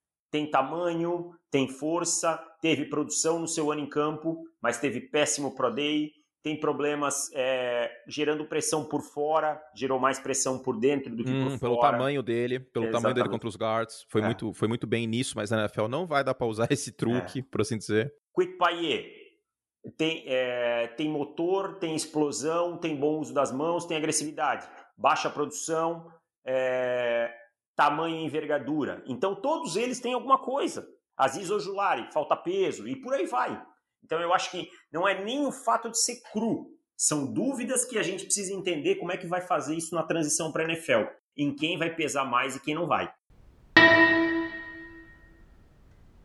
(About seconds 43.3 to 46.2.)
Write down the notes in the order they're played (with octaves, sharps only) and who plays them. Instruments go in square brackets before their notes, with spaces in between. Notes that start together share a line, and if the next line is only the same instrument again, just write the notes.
[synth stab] E4 [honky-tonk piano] A#6